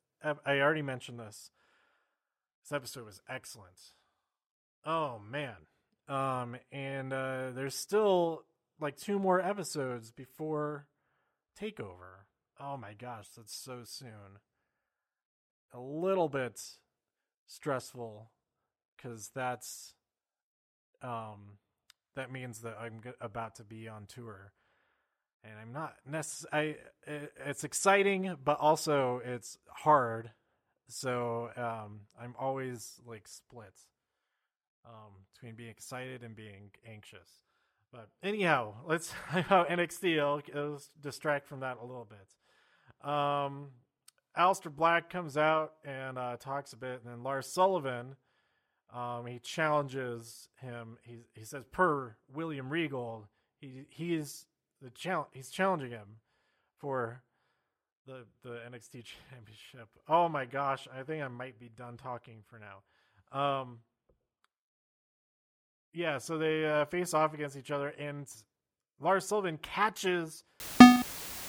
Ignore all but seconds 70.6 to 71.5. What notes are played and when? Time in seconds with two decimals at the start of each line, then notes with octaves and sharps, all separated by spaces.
70.80 B3